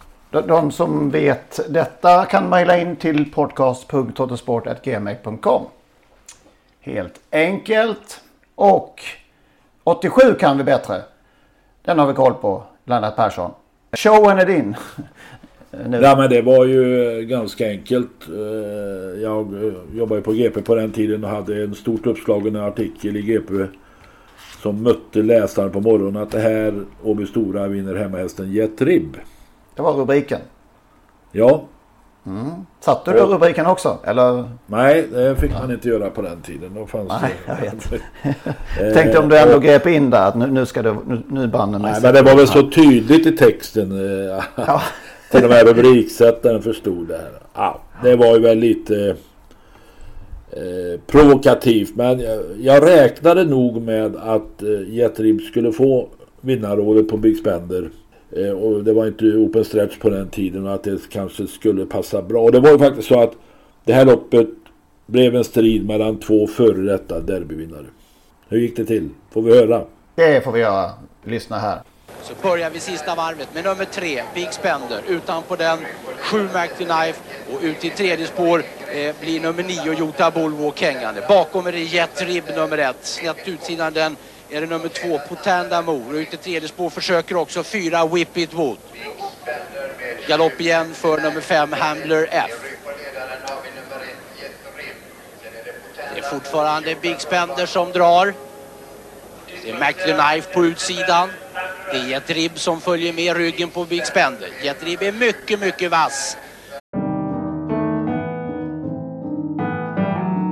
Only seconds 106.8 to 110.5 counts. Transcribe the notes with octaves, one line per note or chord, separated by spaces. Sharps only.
E2 C3 D#3 G3
E2 D#3
E2 D#3 A3
A2 E3 B3
E2 D#3
A2 E3 C4
G2 D#3
A2 E3 B3
A2 E3 G3
F#3
D#3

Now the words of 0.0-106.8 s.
De, de som vet detta kan mejla in till podcast.totosport.gmail.com Helt enkelt. Och 87 kan vi bättre. Den har vi koll på, Lennart Persson. Showen är din. nu. Ja men det var ju eh, ganska enkelt. Eh, Jag eh, jobbade på GP på den tiden och hade en stort uppslagen artikel i GP. Som mötte läsaren på morgonen att det här Åby Stora vinner hemmahästen Jet Rib. Det var rubriken. Ja, Satte du rubriken också? Eller? nej det fick man inte göra på den tiden. Då fanns Nej, jag vet. Eh, Tänkte om du ändå grep in där. Att nu, nu ska du... Nu, nu banne mig. Nej men det var väl så tydligt i texten. eh, Ja. Till och med rubriksättaren förstod det här. Ja, det var ju väl lite eh, provokativt. Men jag, jag räknade nog med att eh, Jet Rib skulle få vinnarrådet på Big Spender. Eh, och det var inte open stretch på den tiden och att det kanske skulle passa bra. Och det var ju faktiskt så att det här loppet blev en strid mellan två före detta derbyvinnare. Hur gick det till? Får vi höra. Det får vi göra. Lyssna här. Så börjar vi sista varvet med nummer tre, Big Spender. Utanpå den, sju Mac Knife och ut i tredje spår eh, blir nummer nio Jota Bullwalk hängande. Bakom är det Jet Rib nummer ett. Snett utsidan den är det nummer två Potanda Mor. Och ut i tredje spår försöker också fyra Whip It Wood. Galopp igen för nummer fem Hambler F. Det är fortfarande Big Spender som drar. Det är Mac the Knife på utsidan. Det är Jet Rib som följer med ryggen på Big Spender. Jet Rib är mycket, mycket vass